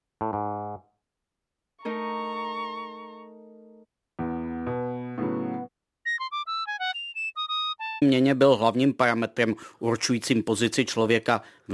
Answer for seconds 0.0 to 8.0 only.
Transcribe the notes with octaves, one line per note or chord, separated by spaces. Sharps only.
A2
G#2
A3 D#4 A#4 A#5 C#6
E2 B3
B2
A2 C#3 F#3 B3
A#6
C6
D6
E6
G#5
F#5
F7
E7
D#6
D#6
A5